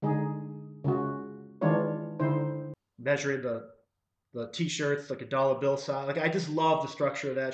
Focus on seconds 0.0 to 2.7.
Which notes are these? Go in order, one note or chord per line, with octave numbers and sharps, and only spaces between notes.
D3 G#3 D#4 G#4
C#3 G#3 F4 F#4
D#3 E3 G#3 D4 F4 C#5
D3 D#4 E4 C5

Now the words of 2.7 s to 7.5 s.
measuring the the t-shirts like a dollar bill size. Like I just love the structure of that.